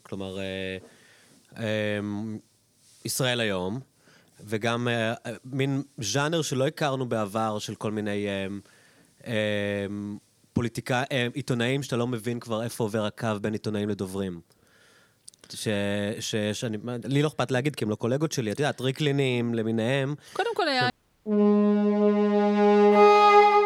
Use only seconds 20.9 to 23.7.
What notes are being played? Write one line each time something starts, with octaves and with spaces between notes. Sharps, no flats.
G#3
G#4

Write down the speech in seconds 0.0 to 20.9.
כלומר, ישראל היום, וגם אה, מין ז'אנר שלא הכרנו בעבר של כל מיני אה, אה, אה, עיתונאים שאתה לא מבין כבר איפה עובר הקו בין עיתונאים לדוברים. ש, ש, שאני, לי לא אכפת להגיד, כי הם לא קולגות שלי, את יודעת, ריקלינים למיניהם. קודם כל היה ש...